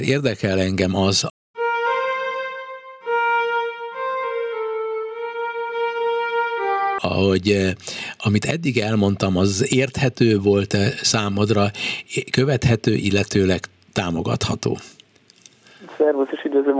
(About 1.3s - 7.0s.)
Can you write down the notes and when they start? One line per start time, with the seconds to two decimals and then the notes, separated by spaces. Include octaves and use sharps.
1.57 A#4
1.86 C5
3.05 A#4
3.93 C5
4.23 A#4
4.52 A4
5.12 A#4
5.71 A#4
6.01 A#4
6.60 G4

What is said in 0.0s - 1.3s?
érdekel engem az,